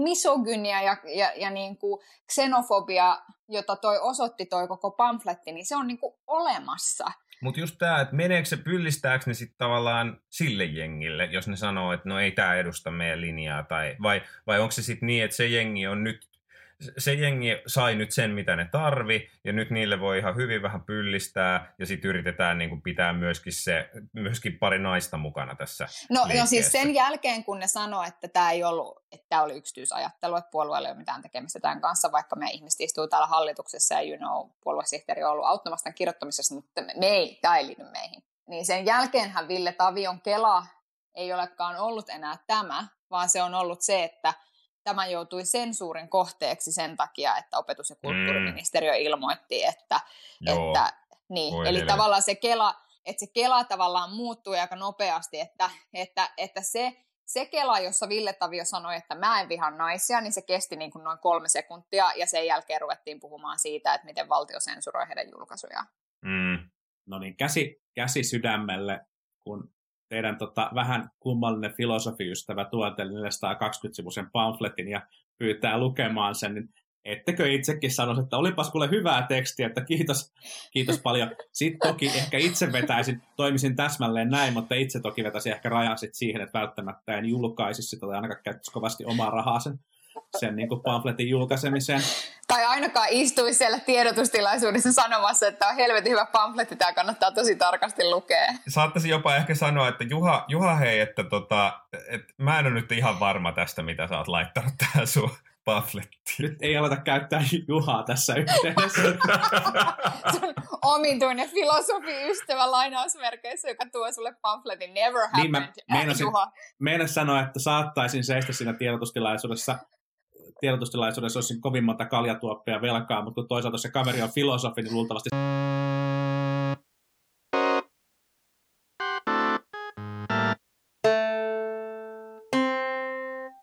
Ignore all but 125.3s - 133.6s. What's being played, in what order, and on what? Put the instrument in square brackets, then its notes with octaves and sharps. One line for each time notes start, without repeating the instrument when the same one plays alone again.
[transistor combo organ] C#3
C#4 F#4 A#4 C5 D#5
G4 F#5 C6
A3 C4 D4 E4 F#4 A4
G#4
G#2
A2 G3 A#3 E5 A5 F6
[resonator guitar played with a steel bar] A3
C4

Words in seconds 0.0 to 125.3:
misogynia ja, ja, ja niin kuin xenofobia, jota toi osoitti toi koko pamfletti, niin se on niin kuin olemassa. Mutta just tämä, että meneekö se, pyllistääkö ne sitten tavallaan sille jengille, jos ne sanoo, että no ei tämä edusta meidän linjaa, tai, vai, vai onko se sitten niin, että se jengi on nyt, se jengi sai nyt sen, mitä ne tarvi, ja nyt niille voi ihan hyvin vähän pyllistää, ja sitten yritetään niin kuin pitää myöskin, se, myöskin pari naista mukana tässä No, no siis sen jälkeen, kun ne sanoi, että tämä ei ollut, että tämä oli yksityisajattelu, että puolueella ei ole mitään tekemistä tämän kanssa, vaikka me ihmiset istuu täällä hallituksessa ja you know, puoluesihteeri on ollut auttamassa tämän kirjoittamisessa, mutta me, me ei, tämä ei liity meihin. Niin sen jälkeenhän Ville Tavion Kela ei olekaan ollut enää tämä, vaan se on ollut se, että tämä joutui sensuurin kohteeksi sen takia, että opetus- ja kulttuuriministeriö ilmoitti, että, Joo. että niin, Voi eli tavallaan se Kela, että se Kela tavallaan muuttui aika nopeasti, että, että, että se, se Kela, jossa Ville Tavio sanoi, että mä en viha naisia, niin se kesti niin kuin noin kolme sekuntia, ja sen jälkeen ruvettiin puhumaan siitä, että miten valtio sensuroi heidän julkaisujaan. Mm. No niin, käsi, käsi sydämelle, kun teidän tota, vähän kummallinen filosofiystävä tuo teille 420-sivuisen pamfletin ja pyytää lukemaan sen, niin ettekö itsekin sanoisi, että olipas kuule hyvää tekstiä, että kiitos, kiitos paljon. Sitten toki ehkä itse vetäisin, toimisin täsmälleen näin, mutta itse toki vetäisin ehkä rajan sit siihen, että välttämättä en julkaisi sitä tai ainakaan käyttäisi kovasti omaa rahaa sen, sen niin pamfletin julkaisemiseen. Tai ainakaan istuisi siellä tiedotustilaisuudessa sanomassa, että on helvetin hyvä pamfletti, tämä kannattaa tosi tarkasti lukea. Saattaisin jopa ehkä sanoa, että Juha, Juha hei, että tota, et mä en ole nyt ihan varma tästä, mitä sä oot laittanut tähän sun pamflettiin. Nyt ei aleta käyttää Juhaa tässä yhteydessä. Sun filosofiystävä lainausmerkeissä, joka tuo sulle pamfletin Never happened, Niin mä meinasin- Juha. Meidän sanoa, että saattaisin seistä siinä tiedotustilaisuudessa, tiedotustilaisuudessa olisin kovin monta kaljatuoppia velkaa, mutta kun toisaalta se kaveri on filosofi, niin luultavasti